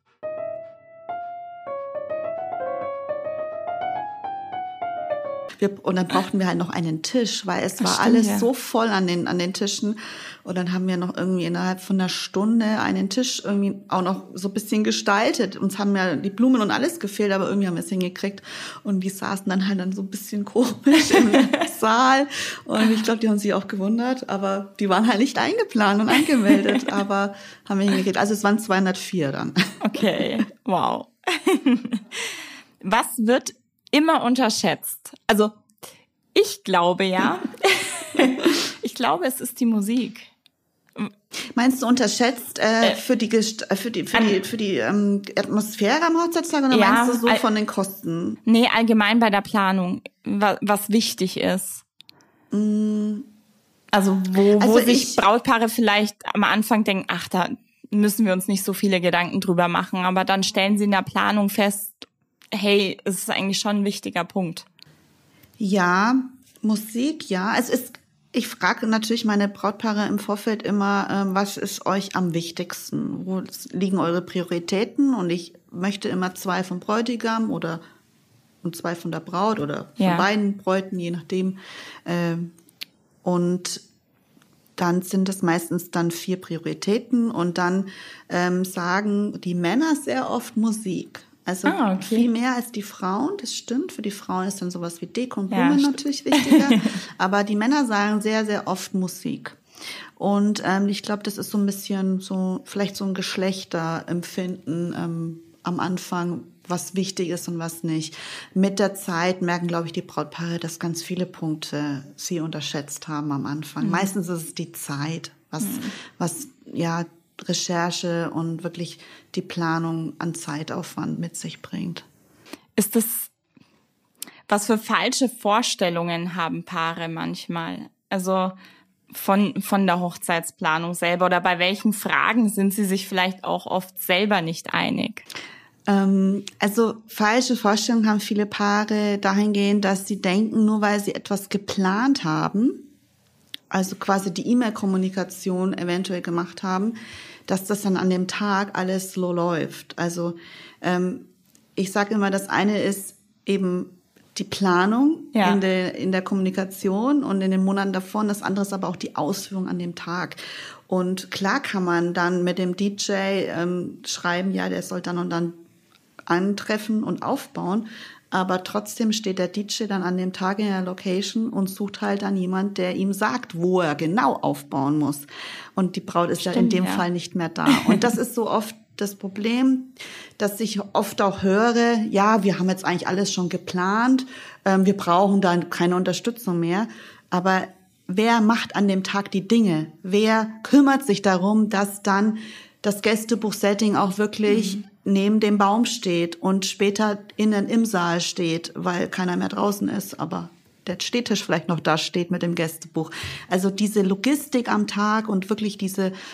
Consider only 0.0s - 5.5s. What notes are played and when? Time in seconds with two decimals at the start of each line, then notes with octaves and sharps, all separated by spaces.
0.23 D#5
0.38 E5
1.09 F5
1.67 C#5
1.95 D5
2.10 D#5
2.24 E5
2.38 F#5
2.52 F5
2.60 C5
2.66 C#5
2.81 C#5
3.09 D5
3.24 D#5
3.38 D#5
3.52 E5
3.67 F5
3.81 F#5
3.95 G#5
4.24 G5
4.52 F#5
4.82 F5
4.97 D#5
5.10 D5
5.25 C#5